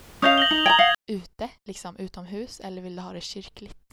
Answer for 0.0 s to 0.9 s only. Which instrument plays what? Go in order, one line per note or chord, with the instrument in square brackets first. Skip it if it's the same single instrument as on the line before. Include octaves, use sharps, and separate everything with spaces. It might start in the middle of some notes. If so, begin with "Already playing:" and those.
[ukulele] C#4 D#5 F5 [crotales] D#6 G6 F7
[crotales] A#6 F#7 G7
[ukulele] D#4
[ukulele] G5 A#5 [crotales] G#6
[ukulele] F5 F#5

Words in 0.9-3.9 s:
ute, liksom utomhus, eller vill du ha det kyrkligt?